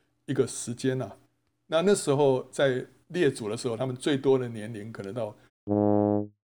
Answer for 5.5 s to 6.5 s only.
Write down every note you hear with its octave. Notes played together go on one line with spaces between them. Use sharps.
G#2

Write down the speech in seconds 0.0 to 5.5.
一个时间呐、啊。那那时候在列祖的时候，他们最多的年龄可能到